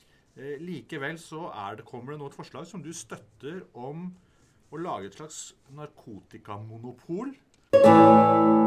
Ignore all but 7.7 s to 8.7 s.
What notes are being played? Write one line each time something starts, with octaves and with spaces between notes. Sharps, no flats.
C#5
A2 E3 A3 D5